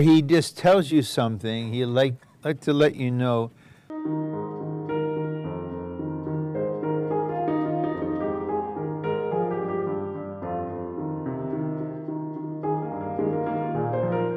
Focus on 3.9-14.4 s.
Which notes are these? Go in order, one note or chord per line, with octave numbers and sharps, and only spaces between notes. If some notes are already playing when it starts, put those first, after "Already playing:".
Already playing: D#4
D#3
G#2
D#3
D#3 A#4
D#3
F2
F2
D#3
D#3
G#2 C5
D#3 A#4
D#3 G#4
F4
D#3
D#4
D#3 F4
D#4
F2
D#4
G#2 G4
G#2 G#4
D#3 A#4
G#2 A#4
F3 G#4
G4
G2
G4
G2
G2
F2 F4
F2
D#3
C3
D#3
D#3
D#3
D#3
D#3 G#4
A#3
G2
A#3
D#3 G#3
A#3
D#3 A#3
F4
A#2 G#4
C5
F3
A#4